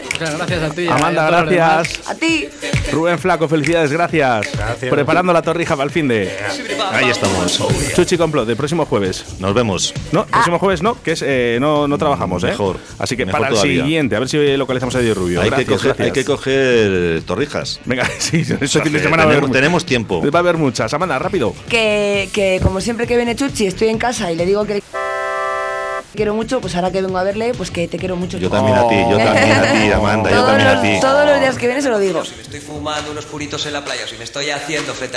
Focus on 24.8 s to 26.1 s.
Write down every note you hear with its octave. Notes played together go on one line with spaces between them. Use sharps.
G4 C5 D5 E5